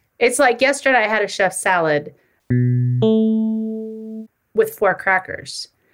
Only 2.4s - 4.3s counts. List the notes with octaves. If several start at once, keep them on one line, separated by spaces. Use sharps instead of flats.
B2
A3